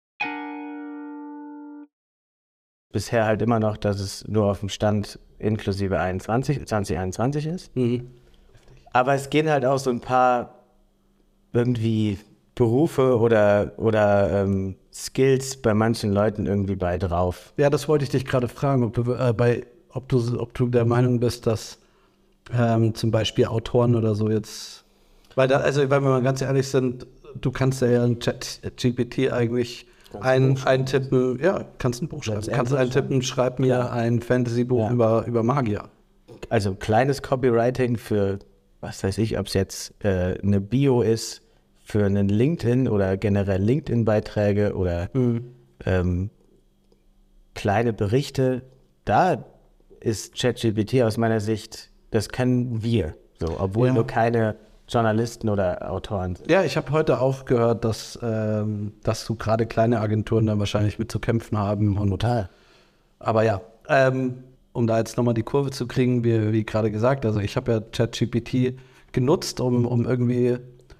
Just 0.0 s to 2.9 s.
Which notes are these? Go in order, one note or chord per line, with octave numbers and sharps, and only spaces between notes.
D4 A#4 F#5 G#5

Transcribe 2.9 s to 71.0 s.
bisher halt immer noch, dass es nur auf dem Stand inklusive 21, 2021 ist. Mhm. Aber es gehen halt auch so ein paar irgendwie Berufe oder, oder ähm, Skills bei manchen Leuten irgendwie bei drauf. Ja, das wollte ich dich gerade fragen, ob du äh, bei ob du, ob du der Meinung bist, dass ähm, zum Beispiel Autoren oder so jetzt, weil da, also wenn wir mal ganz ehrlich sind, du kannst ja in Chat GPT eigentlich ein, eintippen, ja, kannst ein Buch schreiben. Kannst eintippen, schreib mir Ja. ein Fantasy-Buch Ja. über, über Magier. Also kleines Copywriting für, was weiß ich, ob es jetzt äh, eine Bio ist, für einen LinkedIn oder generell LinkedIn-Beiträge oder ähm, kleine Berichte. Da ist ChatGPT aus meiner Sicht, das können wir. So, obwohl Ja. nur keine Journalisten oder Autoren sind. Ja, ich habe heute auch gehört, dass, ähm, dass so gerade kleine Agenturen da wahrscheinlich mit zu kämpfen haben. Und, Total. aber ja, ähm, um da jetzt nochmal die Kurve zu kriegen, wie, wie gerade gesagt, also ich habe ja ChatGPT genutzt, um, um irgendwie